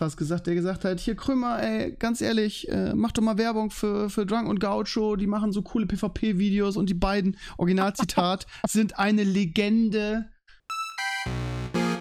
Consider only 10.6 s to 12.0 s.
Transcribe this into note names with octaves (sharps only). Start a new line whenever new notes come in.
E6
G5 B5 C7
B1
F3 A#3 G#4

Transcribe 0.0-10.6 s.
fast gesagt, der gesagt hat, hier Krömer, ey, ganz ehrlich, äh, mach doch mal Werbung für, für Drunk und Gaucho, die machen so coole PvP-Videos und die beiden, Originalzitat, sind eine Legende.